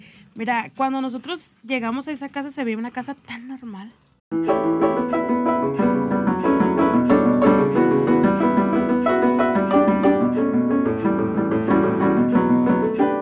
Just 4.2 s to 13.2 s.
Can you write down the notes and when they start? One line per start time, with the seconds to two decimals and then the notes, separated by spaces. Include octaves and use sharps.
4.31 E3
4.47 A3 E4 G4 C#5
4.64 E3
4.80 A3 E4 G4 C#5
4.97 B3
5.13 E4 B4 E5
5.29 B3
5.46 E4 B4 E5
5.62 C#3
5.79 G3 B3
5.94 C#3
6.11 G3 B3
6.27 F#3
6.44 A3 C#4 E4 B4
6.60 F#3
6.76 A3 C#4 E4 B4
6.93 B2
7.09 G3 D4 A4 C#5
7.25 B2
7.42 G3 D4 A4 C#5
7.58 C#3
7.74 E3 B3 F#4
7.91 C#3
8.07 E3 B3 F#4
8.24 G3
8.40 B3 E4
8.57 G3
8.73 B3 E4
8.89 B3
9.06 F#4 B4 E5
9.22 B3
9.39 F#4 B4 E5
9.55 G3
9.71 D4 G4 D5
9.88 G3
10.03 D4 G4 D5
10.21 B2
10.36 A3 C#4
10.53 B2
10.69 A3 C#4
10.85 A2
11.02 E3 G3
11.18 A2
11.34 E3 G3
11.51 A2
11.68 E3 G3 C#4 F#4
11.83 A2
12.00 E3 G3 C#4 F#4
12.17 B2
12.32 F#3 B3
12.49 B2
12.66 F#3 B3
12.82 A3
12.98 D4 G4 B4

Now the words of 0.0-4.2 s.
mira, cuando nosotros llegamos a esa casa se veía una casa tan normal,